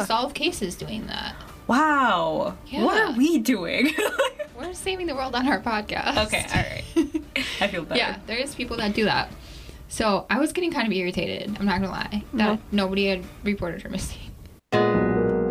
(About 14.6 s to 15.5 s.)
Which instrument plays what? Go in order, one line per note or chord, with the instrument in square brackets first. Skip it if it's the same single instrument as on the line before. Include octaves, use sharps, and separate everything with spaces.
[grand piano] A#2 [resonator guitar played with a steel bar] G#3 B3
[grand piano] B1
A#3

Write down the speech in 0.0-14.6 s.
They solve cases doing that. wow. Yeah. What are we doing? We're saving the world on our podcast. okay, all right. I feel better. Yeah, there is people that do that. So I was getting kind of irritated. I'm not gonna lie that mm-hmm. nobody had reported her missing.